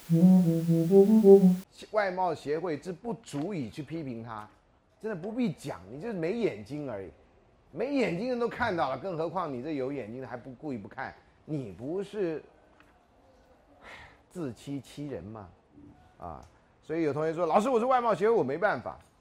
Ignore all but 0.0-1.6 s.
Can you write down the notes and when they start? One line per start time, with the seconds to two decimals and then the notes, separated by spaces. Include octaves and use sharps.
0.09 E3
0.21 F#3
0.43 E3
0.66 E3
0.88 G3
1.06 A3
1.22 G3
1.39 F#3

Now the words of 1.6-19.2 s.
外貌协会之不足以去批评他，真的不必讲，你就是没眼睛而已，没眼睛的都看到了，更何况你这有眼睛的还不故意不看，你不是自欺欺人吗？啊，所以有同学说，老师我是外貌协会，我没办法，